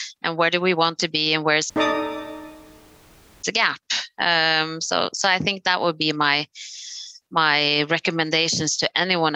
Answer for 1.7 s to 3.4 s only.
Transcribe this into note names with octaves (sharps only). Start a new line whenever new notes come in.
D#4 A4 D5 A#5 D6 D#6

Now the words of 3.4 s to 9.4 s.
the gap? Um, so, so I think that would be my, my recommendations to anyone